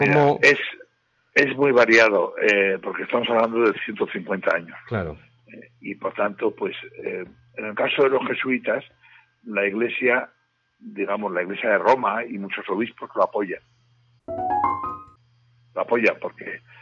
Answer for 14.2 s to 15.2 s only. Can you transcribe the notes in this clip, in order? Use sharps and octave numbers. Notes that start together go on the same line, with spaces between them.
E5
F#5
G#5
C6
D#6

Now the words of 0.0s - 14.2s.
Pues es, es muy variado, porque estamos hablando de 150 años. Claro. y por tanto, pues, en el caso de los jesuitas, la Iglesia, digamos, la Iglesia de Roma y muchos obispos lo apoyan.